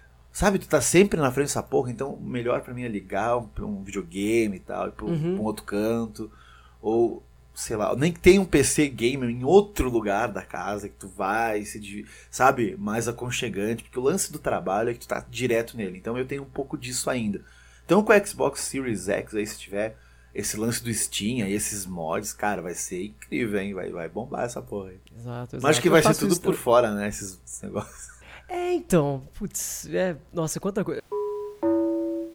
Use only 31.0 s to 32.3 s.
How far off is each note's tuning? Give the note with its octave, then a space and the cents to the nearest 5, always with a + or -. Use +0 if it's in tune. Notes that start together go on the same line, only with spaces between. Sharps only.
G#4 +0 B5 +0
E4 +15 C#5 +45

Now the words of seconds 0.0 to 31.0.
Sabe, tu tá sempre na frente dessa porra, então o melhor para mim é ligar pra um videogame e tal, ir pra, uhum. pra um outro canto. Ou sei lá, nem que tenha um PC gamer em outro lugar da casa que tu vai, se, sabe, mais aconchegante, porque o lance do trabalho é que tu tá direto nele. Então eu tenho um pouco disso ainda. Então com o Xbox Series X aí se tiver esse lance do Steam aí, esses mods, cara, vai ser incrível, hein? Vai, vai bombar essa porra aí. Exato, exato. Mas acho que vai ser tudo por fora, né? Esses, esses negócios. É, então, putz, é, nossa, quanta coisa.